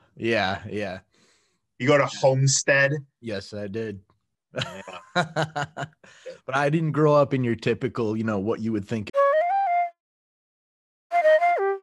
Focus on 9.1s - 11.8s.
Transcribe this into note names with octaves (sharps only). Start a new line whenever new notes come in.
C#5
D#5
F5
G5
F5
F5
D#5
F5
G4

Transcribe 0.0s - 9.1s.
Yeah, yeah. you go to Homestead. Yes, I did. But I didn't grow up in your typical, you know, what you would think